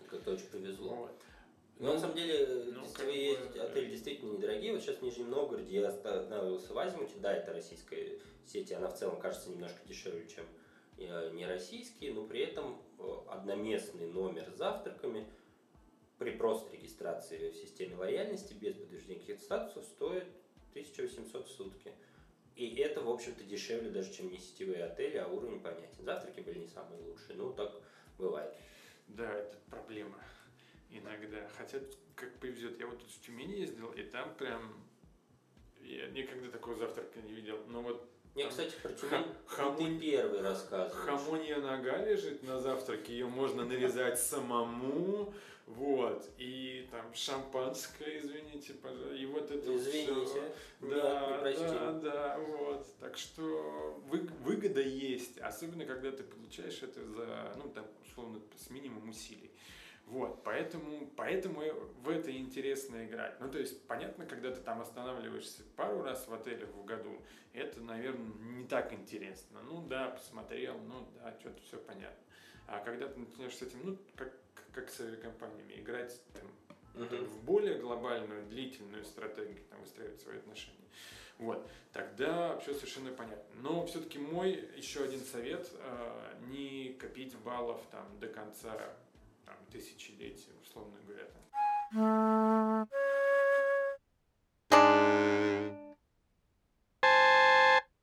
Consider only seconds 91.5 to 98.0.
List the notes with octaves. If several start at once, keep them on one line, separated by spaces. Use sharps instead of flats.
G#5
A3
C#5
G#2 G#3 D4
C5 G#5 A5